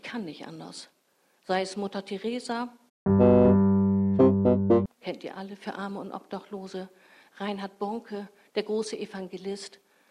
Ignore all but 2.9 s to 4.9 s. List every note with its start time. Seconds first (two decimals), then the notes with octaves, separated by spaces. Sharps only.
3.06 G2
3.19 B2
3.44 G2
4.19 G2 C3
4.45 B2
4.69 A#2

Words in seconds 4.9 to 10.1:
kennt ihr alle, für Arme und Obdachlose, Reinhard Bonke, der große Evangelist,